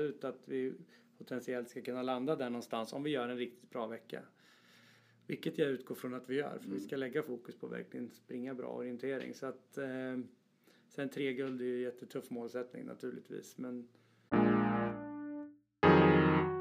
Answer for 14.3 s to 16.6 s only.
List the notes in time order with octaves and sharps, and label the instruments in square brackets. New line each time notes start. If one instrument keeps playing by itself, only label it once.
[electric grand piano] A#1 A#2 G#3 D4
F2 D#3 F#3 G#4
G#4
F#4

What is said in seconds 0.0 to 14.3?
ut att vi potentiellt ska kunna landa där någonstans om vi gör en riktigt bra vecka. Vilket jag utgår från att vi gör, för vi ska lägga fokus på verkligen springa bra orientering. Så att, eh, sen tre guld är ju en jättetuff målsättning naturligtvis, men,